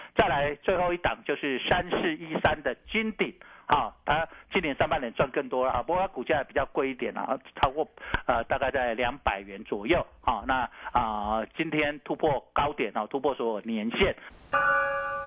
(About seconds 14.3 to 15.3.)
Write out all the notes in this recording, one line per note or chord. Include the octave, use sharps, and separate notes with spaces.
C#5 G#5 D6 F6 F#6